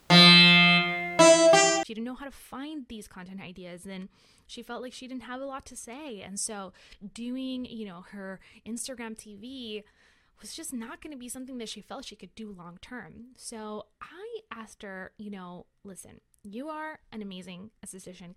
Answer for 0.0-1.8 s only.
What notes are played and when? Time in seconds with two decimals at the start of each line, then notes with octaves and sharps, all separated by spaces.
0.10 F3
1.19 E4
1.53 G4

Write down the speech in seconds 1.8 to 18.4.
She didn't know how to find these content ideas and she felt like she didn't have a lot to say. And so doing, you know, her Instagram TV was just not going to be something that she felt she could do long term. So I asked her, you know, listen, you are an amazing esthetician.